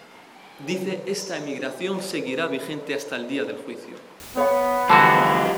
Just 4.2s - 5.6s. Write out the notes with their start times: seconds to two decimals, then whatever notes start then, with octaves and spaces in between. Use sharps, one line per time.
4.37 B3 C#5 F#5
4.90 D3 E3 F3 G3 F#4 A5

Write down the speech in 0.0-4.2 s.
dice, esta emigración seguirá vigente hasta el día del juicio.